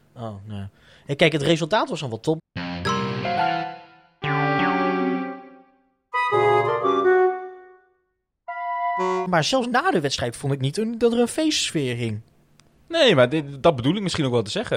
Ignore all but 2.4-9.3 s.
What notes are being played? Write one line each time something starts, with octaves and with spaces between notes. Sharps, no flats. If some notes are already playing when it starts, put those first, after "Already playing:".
F2
C2 A#2 G3 A#4 C6 E6 G#6
F#3 C5 F5
E3 F#5 A5 F6
D3 C#4 G4
F#3 D4
C4
B5 D#6
D2 A#2 C#3 F#4 G#4 D#6
A4 A#4 D5 C6
G2 C#4 F#4 G4 D6
F#4
F5 B5
F#3